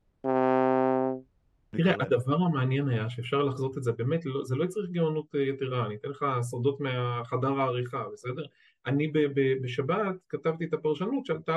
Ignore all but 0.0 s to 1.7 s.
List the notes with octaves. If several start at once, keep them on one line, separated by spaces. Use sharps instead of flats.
C3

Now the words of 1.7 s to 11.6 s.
לקרוא להם. תראה, הדבר המעניין היה שאפשר לחזות את זה, באמת, לא, זה לא צריך גאונות אה, יתרה, אני אתן לך סודות מהחדר העריכה, בסדר? אני ב, ב, בשבת כתבתי את הפרשנות שעלתה